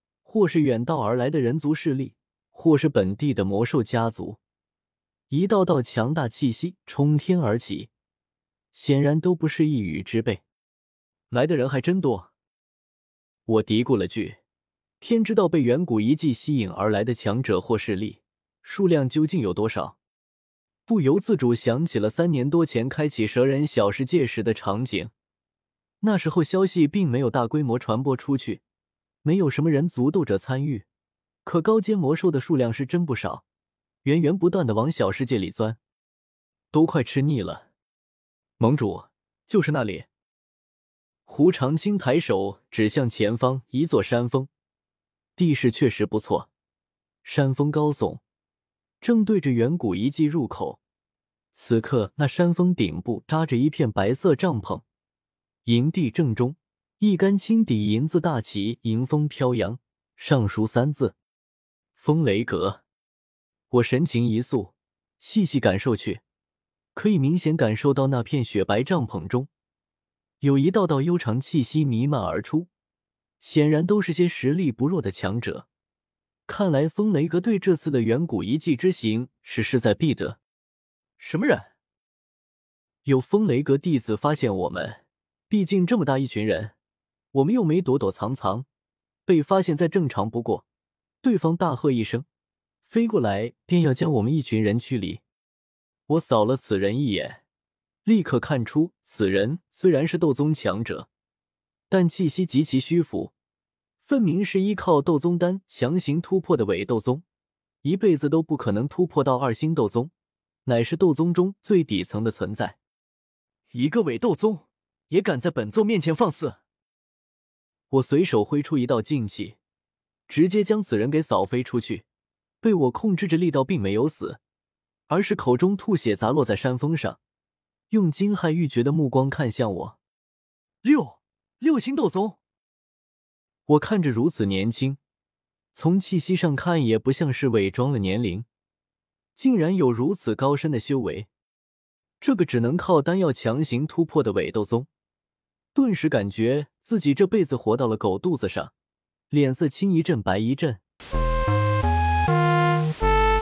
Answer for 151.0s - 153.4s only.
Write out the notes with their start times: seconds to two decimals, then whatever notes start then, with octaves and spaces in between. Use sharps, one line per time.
151.13 E1 C5
151.48 G#2
151.83 E2 G#5
152.28 D#3 F4
153.02 G1 A4